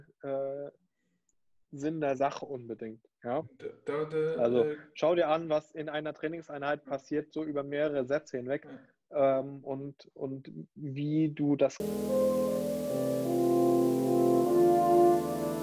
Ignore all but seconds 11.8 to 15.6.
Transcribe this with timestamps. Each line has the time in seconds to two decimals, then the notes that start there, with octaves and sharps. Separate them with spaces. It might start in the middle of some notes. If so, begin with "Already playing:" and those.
Already playing: E2 D3 G#3
12.08 C5
12.47 D5
12.86 C2 C3 E3 A3 C4
13.25 F4
14.03 F4
14.43 E2 D3 A3 D4 F4
15.21 E4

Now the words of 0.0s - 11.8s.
äh, Sinn der Sache unbedingt. Ja? Da, da, also äh, schau dir an, was in einer Trainingseinheit passiert, so über mehrere Sätze hinweg ähm, und, und wie du das